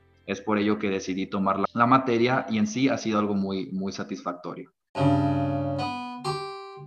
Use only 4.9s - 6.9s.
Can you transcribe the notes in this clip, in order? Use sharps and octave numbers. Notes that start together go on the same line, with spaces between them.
G2 C#3
B3
G4 C6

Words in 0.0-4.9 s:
Es por ello que decidí tomar la, materia y en sí ha sido algo muy, muy satisfactorio.